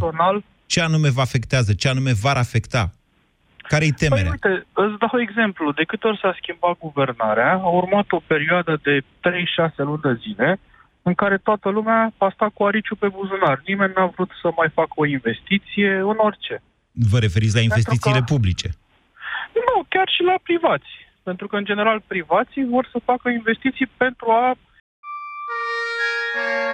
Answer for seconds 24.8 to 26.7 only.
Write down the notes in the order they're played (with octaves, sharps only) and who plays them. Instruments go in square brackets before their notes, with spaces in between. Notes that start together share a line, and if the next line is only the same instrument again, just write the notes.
[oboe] D6
[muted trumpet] A#4
[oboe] G#5 [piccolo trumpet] G#6
[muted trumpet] A#3 [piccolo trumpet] C#5 [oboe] A5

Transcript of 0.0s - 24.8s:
Personal, Ce anume vă afectează? Ce anume v-ar afecta? Care-i Păi temerea? uite, îți dau exemplu. De câte ori s-a schimbat guvernarea, a urmat o perioadă de 3-6 luni de zile în care toată lumea a stat cu ariciul pe buzunar. Nimeni n-a vrut să mai facă o investiție în orice. Vă referiți la investițiile că- publice? Nu, chiar și la privați. Pentru că, în general, privații vor să facă investiții pentru a